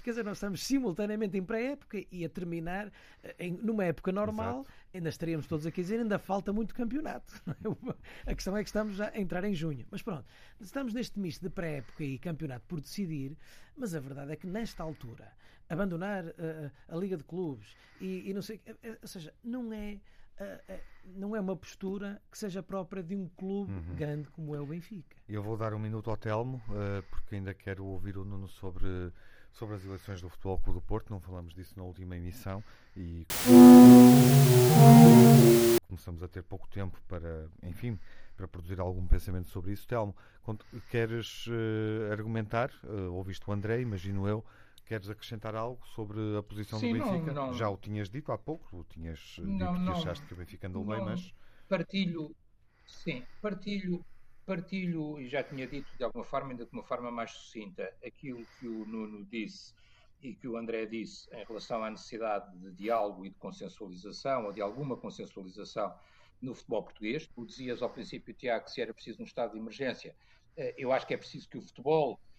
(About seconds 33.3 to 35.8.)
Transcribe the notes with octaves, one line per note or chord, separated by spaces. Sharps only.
A#2 B3
B2
C#3
B2
C#3
B2
D#3
C#3 A#3
D#3
A#2
B2
C#3
B2
A#2